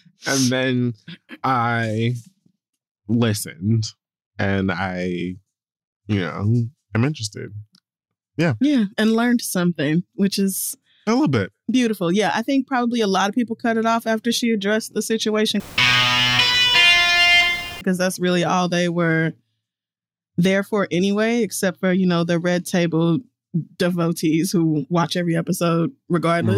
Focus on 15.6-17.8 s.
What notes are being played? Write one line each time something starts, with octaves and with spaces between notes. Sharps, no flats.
B2
B4
F4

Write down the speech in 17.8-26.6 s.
because that's really all they were there for anyway, except for, you know, the red table devotees who watch every episode regardless.